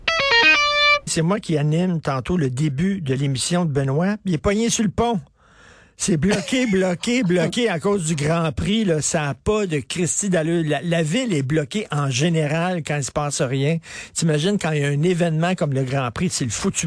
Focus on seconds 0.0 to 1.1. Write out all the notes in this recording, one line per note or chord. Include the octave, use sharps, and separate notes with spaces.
E5
C#5
A#4
D#4
D5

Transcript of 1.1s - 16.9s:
C'est moi qui anime tantôt le début de l'émission de Benoît. Il est poigné sur le pont. C'est bloqué, bloqué, bloqué à cause du Grand Prix. Là. Ça n'a pas de Christie d'allure. La, ville est bloquée en général quand il se passe rien. T'imagines quand il y a un événement comme le Grand Prix, c'est le foutu